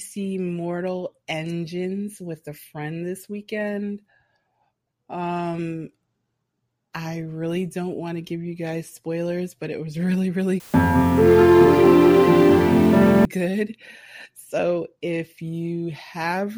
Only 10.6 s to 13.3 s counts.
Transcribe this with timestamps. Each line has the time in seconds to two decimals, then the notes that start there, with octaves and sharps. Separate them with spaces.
10.74 F2
10.95 C3
11.17 A3 F4 A4
11.39 F4
11.61 F3 D4 G4
11.84 C4
12.05 F4
12.28 F3
12.49 F2 A3
12.71 C3
12.93 G3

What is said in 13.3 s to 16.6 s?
good. So if you have